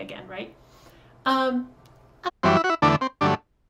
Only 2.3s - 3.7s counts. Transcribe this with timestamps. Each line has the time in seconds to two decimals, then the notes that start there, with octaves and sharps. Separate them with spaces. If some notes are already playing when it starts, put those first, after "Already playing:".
2.43 F#2 E3 G3 C4
2.57 E4
2.64 F#4
2.70 E4
2.82 E2 D3 A3 D4
3.01 C4
3.21 G2 D3 F#3 A3 D4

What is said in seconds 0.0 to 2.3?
again, right? Um, I